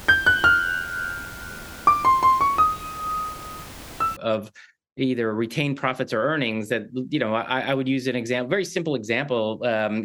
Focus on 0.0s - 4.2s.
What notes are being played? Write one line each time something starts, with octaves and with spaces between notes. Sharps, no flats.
G6
F#6
F6
D6
C6
C6
C#6
D#6
E6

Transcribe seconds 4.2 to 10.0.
of either retained profits or earnings that you know i, I would use an example very simple example um,